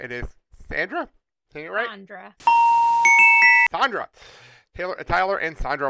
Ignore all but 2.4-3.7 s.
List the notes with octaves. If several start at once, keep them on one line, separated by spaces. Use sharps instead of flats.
A#5
C#7
E7
B6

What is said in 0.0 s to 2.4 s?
It is Chandra. Saying it right? Chandra.